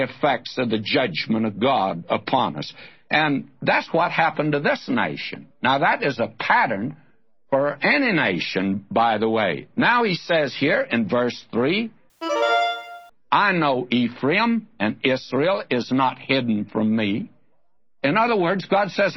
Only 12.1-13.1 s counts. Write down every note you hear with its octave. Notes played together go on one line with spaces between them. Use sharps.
E4
D5
A#4
F5